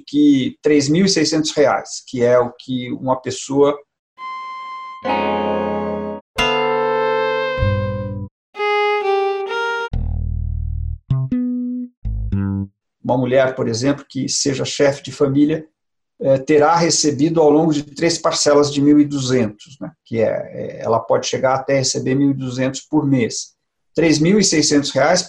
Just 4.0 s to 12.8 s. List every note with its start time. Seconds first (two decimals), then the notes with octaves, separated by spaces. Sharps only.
4.19 C6
5.05 F2 G#3 B3 C#4 D#4 C5 C#5 G#5
6.38 D3 B3 A4 C5 E5 F5
7.57 A#1 G2
8.57 G#4
9.03 G4
9.48 A#4
9.93 D#1
11.10 C3
11.32 B3
12.05 G#1
12.32 G2